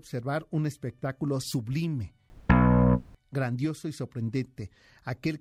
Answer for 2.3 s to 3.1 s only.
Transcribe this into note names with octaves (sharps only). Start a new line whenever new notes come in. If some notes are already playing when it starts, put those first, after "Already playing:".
B1